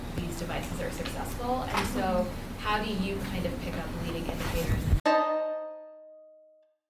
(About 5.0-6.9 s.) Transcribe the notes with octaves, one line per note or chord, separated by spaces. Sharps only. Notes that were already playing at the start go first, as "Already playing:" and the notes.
D#4 C5 D#5 A5 B5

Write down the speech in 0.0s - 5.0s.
these devices are successful. And so, how do you kind of pick up leading indicators?